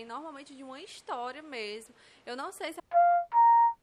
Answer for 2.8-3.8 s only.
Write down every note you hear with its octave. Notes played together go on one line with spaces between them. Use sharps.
F5
A#5